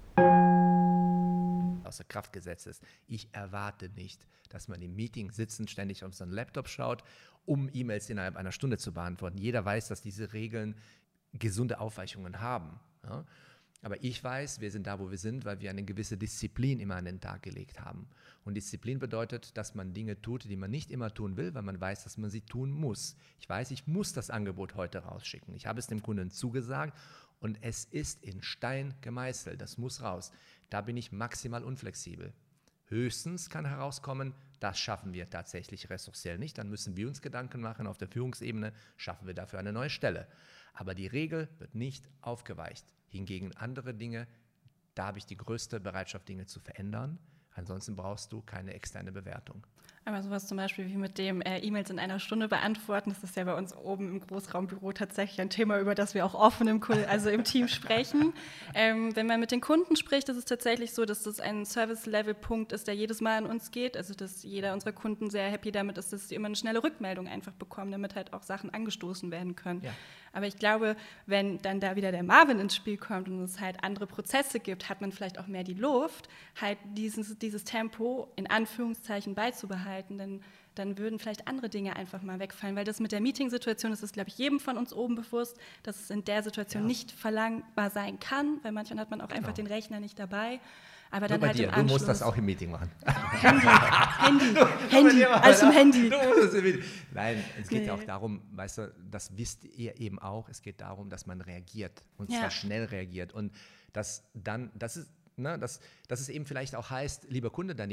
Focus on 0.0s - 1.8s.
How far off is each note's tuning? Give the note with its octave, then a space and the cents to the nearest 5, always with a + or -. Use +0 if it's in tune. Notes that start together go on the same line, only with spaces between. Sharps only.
F3 +35 G#5 -25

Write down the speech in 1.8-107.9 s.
außer Kraft gesetzt ist. Ich erwarte nicht, dass man im Meeting sitzend ständig auf seinen Laptop schaut, um E-Mails innerhalb einer Stunde zu beantworten. Jeder weiß, dass diese Regeln gesunde Aufweichungen haben. Ja? Aber ich weiß, wir sind da, wo wir sind, weil wir eine gewisse Disziplin immer an den Tag gelegt haben. Und Disziplin bedeutet, dass man Dinge tut, die man nicht immer tun will, weil man weiß, dass man sie tun muss. Ich weiß, ich muss das Angebot heute rausschicken. Ich habe es dem Kunden zugesagt und es ist in Stein gemeißelt. Das muss raus. Da bin ich maximal unflexibel. Höchstens kann herauskommen, das schaffen wir tatsächlich ressourciell nicht. Dann müssen wir uns Gedanken machen auf der Führungsebene, schaffen wir dafür eine neue Stelle. Aber die Regel wird nicht aufgeweicht. Hingegen andere Dinge, da habe ich die größte Bereitschaft, Dinge zu verändern. Ansonsten brauchst du keine externe Bewertung. Aber sowas zum Beispiel wie mit dem äh, E-Mails in einer Stunde beantworten, das ist ja bei uns oben im Großraumbüro tatsächlich ein Thema, über das wir auch offen im, also im Team sprechen. Ähm, wenn man mit den Kunden spricht, ist es tatsächlich so, dass das ein Service-Level-Punkt ist, der jedes Mal an uns geht. Also dass jeder unserer Kunden sehr happy damit ist, dass sie immer eine schnelle Rückmeldung einfach bekommen, damit halt auch Sachen angestoßen werden können. Ja. Aber ich glaube, wenn dann da wieder der Marvin ins Spiel kommt und es halt andere Prozesse gibt, hat man vielleicht auch mehr die Luft, halt dieses, dieses Tempo in Anführungszeichen beizubehalten. Denn dann würden vielleicht andere Dinge einfach mal wegfallen. Weil das mit der Meetingsituation, das ist, glaube ich, jedem von uns oben bewusst, dass es in der Situation Ja. nicht verlangbar sein kann, weil manchmal hat man auch einfach den Rechner nicht dabei. Aber Nur dann bei halt dir, im du musst das auch im Meeting machen. Handy, Handy, alles im Handy. Das im Meeting- Nein, es geht ja Nee. auch darum, weißt du, das wisst ihr eben auch, es geht darum, dass man reagiert und Ja. zwar schnell reagiert und dass dann, das ist, ne, dass, dass es eben vielleicht auch heißt, lieber Kunde, deine